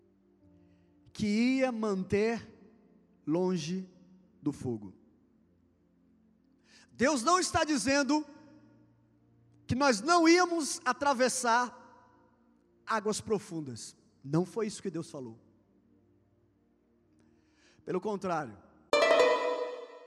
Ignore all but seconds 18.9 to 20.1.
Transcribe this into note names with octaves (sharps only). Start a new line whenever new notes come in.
D5
E5
D#5
B4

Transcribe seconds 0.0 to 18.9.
que ia manter longe do fogo. Deus não está dizendo que nós não íamos atravessar águas profundas. Não foi isso que Deus falou. Pelo contrário,